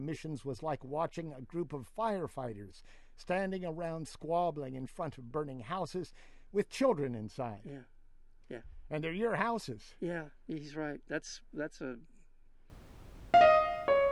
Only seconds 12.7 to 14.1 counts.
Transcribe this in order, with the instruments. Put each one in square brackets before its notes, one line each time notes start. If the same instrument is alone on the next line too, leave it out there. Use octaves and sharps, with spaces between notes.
[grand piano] F5
D#5
C#5